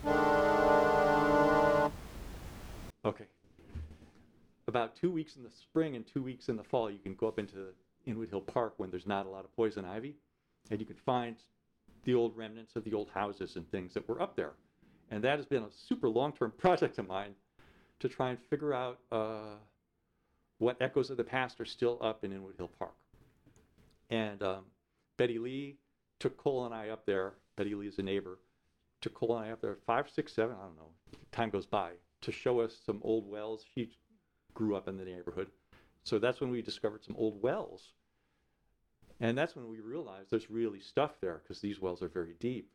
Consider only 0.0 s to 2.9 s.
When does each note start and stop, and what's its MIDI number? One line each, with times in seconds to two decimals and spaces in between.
0.05 1.86 50
0.05 1.86 51
0.05 1.86 56
0.05 1.86 62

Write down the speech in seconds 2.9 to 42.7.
Okay about two weeks in the spring and two weeks in the fall, you can go up into Inwood Hill Park when there's not a lot of poison ivy, and you can find the old remnants of the old houses and things that were up there. And that has been a super long-term project of mine to try and figure out uh, what echoes of the past are still up in Inwood Hill Park. And um, Betty Lee took Cole and I up there. Betty Lee is a neighbor. I up there five, six, seven, I don't know. Time goes by to show us some old wells. She grew up in the neighborhood. So that's when we discovered some old wells. And that's when we realized there's really stuff there because these wells are very deep.